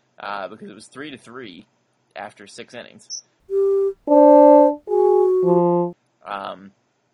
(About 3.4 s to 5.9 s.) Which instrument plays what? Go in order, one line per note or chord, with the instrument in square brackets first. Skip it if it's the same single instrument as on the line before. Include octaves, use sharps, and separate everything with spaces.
[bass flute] G4
[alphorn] D4 [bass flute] C5
[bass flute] F#4 [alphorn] G#4
[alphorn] F3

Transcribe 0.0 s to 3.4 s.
uh, because it was three to three after six innings.